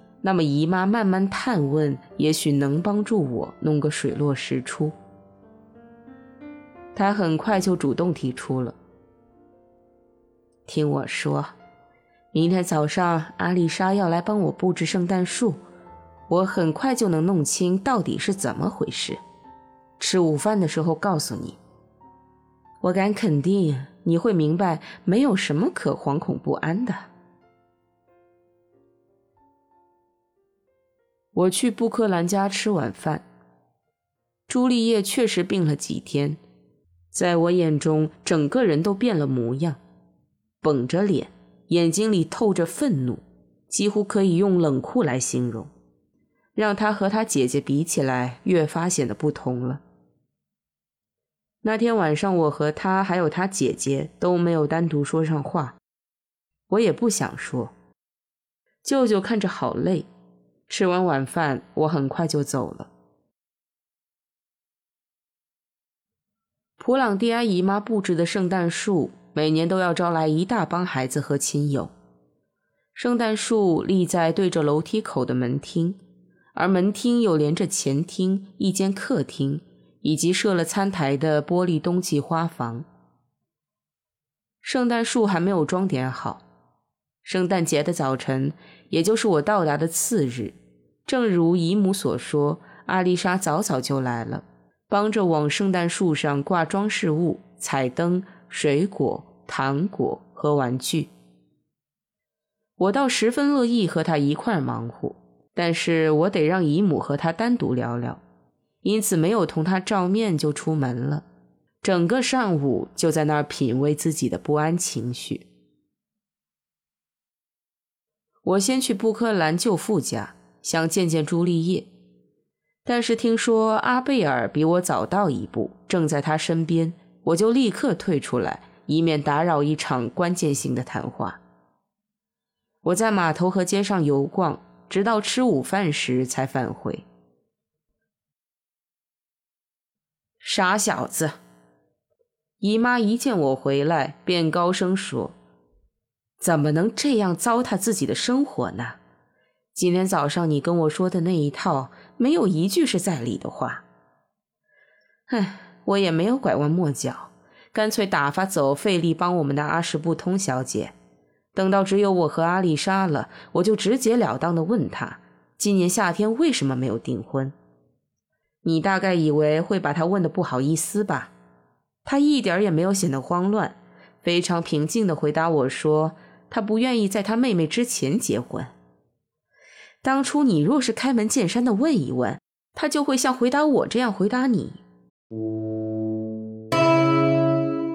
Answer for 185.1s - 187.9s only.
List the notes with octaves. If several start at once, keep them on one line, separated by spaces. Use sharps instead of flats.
A2
C#3 E4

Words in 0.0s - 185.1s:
那么姨妈慢慢探问，也许能帮助我弄个水落石出。她很快就主动提出了，听我说。明天早上，阿丽莎要来帮我布置圣诞树，我很快就能弄清到底是怎么回事。吃午饭的时候告诉你。我敢肯定你会明白，没有什么可惶恐不安的。我去布克兰家吃晚饭。朱丽叶确实病了几天，在我眼中，整个人都变了模样，绷着脸。眼睛里透着愤怒，几乎可以用冷酷来形容，让他和他姐姐比起来，越发显得不同了。那天晚上，我和他还有他姐姐都没有单独说上话，我也不想说。舅舅看着好累，吃完晚饭，我很快就走了。普朗蒂埃姨妈布置的圣诞树。每年都要招来一大帮孩子和亲友。圣诞树立在对着楼梯口的门厅，而门厅又连着前厅、一间客厅以及设了餐台的玻璃冬季花房。圣诞树还没有装点好。圣诞节的早晨，也就是我到达的次日，正如姨母所说，阿丽莎早早就来了，帮着往圣诞树上挂装饰物、彩灯。水果、糖果和玩具，我倒十分乐意和他一块忙活，但是我得让姨母和他单独聊聊，因此没有同他照面就出门了。整个上午就在那儿品味自己的不安情绪。我先去布克兰舅父家，想见见朱丽叶，但是听说阿贝尔比我早到一步，正在他身边。我就立刻退出来，以免打扰一场关键性的谈话。我在码头和街上游逛，直到吃午饭时才返回。傻小子，姨妈一见我回来，便高声说：“怎么能这样糟蹋自己的生活呢？今天早上你跟我说的那一套，没有一句是在理的话。”唉，我也没有拐弯抹角，干脆打发走费力帮我们的阿什布通小姐。等到只有我和阿丽莎了，我就直截了当的问她：今年夏天为什么没有订婚？你大概以为会把她问的不好意思吧？她一点也没有显得慌乱，非常平静的回答我说：“她不愿意在她妹妹之前结婚。”当初你若是开门见山的问一问，她就会像回答我这样回答你。